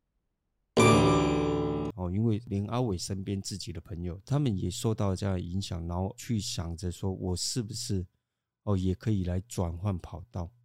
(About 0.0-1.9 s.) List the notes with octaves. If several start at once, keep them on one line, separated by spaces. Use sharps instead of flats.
A1 D2 D6